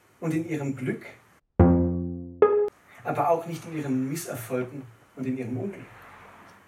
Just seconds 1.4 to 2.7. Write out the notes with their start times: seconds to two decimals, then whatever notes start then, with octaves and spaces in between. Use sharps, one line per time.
1.60 F2
2.42 G#4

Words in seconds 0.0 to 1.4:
und in ihrem Glück,